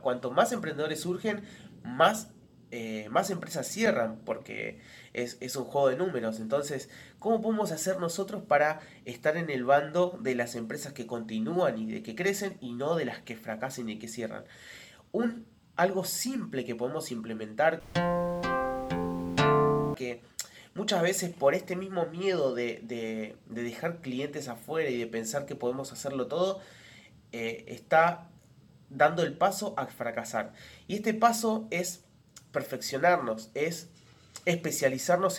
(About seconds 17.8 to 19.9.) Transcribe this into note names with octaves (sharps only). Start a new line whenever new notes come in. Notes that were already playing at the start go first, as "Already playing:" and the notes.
F3
C4 G4 C5
F2
D3 A3 D4 F4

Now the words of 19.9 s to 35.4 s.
que muchas veces por este mismo miedo de, dejar clientes afuera y de pensar que podemos hacerlo todo, eh, está dando el paso a fracasar. Y este paso es perfeccionarnos, es especializarnos